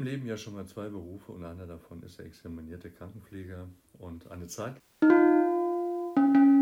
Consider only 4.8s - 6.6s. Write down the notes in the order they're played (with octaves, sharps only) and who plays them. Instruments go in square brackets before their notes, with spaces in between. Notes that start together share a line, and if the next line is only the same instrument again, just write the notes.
[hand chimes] D#4
F4
C#4
C#4